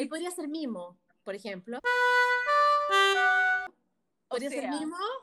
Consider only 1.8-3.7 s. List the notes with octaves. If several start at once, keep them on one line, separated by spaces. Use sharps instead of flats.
B4
D5
G4
F#5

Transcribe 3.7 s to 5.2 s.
O Podría ser mimo,